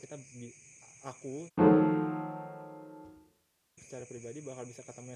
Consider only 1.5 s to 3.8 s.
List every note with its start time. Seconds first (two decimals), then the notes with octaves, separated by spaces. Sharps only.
1.57 D#3 F3 F#3 A3